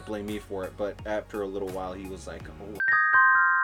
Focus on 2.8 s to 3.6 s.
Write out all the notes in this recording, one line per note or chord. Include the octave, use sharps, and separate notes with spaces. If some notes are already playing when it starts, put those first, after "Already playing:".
Already playing: G6
A#6
D#6 G#6
C6 G6 A#6
F6